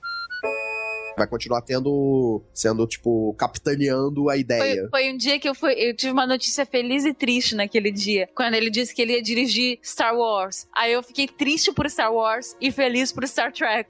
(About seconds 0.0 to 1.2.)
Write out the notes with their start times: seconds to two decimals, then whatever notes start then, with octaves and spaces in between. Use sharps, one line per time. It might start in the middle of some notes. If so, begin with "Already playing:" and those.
0.03 F6
0.30 F#6
0.43 A4 C#5 E5 D#7